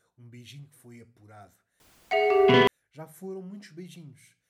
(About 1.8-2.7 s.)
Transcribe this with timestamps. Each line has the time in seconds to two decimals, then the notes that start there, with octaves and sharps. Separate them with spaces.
2.11 G#4 E5 F#5
2.30 G4
2.49 B2 B3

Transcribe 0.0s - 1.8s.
Um beijinho que foi apurado.